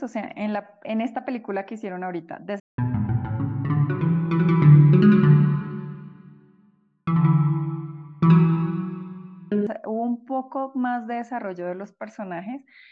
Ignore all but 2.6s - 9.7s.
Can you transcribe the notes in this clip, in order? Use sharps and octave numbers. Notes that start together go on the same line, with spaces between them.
B2
G#2
A2
A2
C#3
C#3
D3
F#3
E3
E3
F#3
E3
D3
F#3
G#3
F#3
D3
E3
D3
E3
E3
F#3
G#3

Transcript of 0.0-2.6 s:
O sea, en la, en esta película que hicieron ahorita,